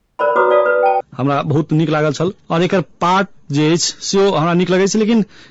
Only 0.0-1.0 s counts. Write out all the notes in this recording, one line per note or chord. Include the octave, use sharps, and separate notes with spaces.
A#4 C5 D5 B5
F#4 B4 C#5 A#5 D6 D#6
D5 F5 A5 D#6
B4
G5 A5